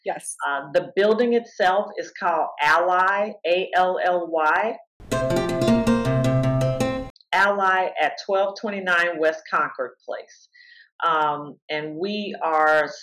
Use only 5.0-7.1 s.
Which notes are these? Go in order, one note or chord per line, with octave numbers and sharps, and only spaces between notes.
C3 C5
F3
G4
C3
F4
A#3
A#3 C5
C3
C3
C3
C4
C4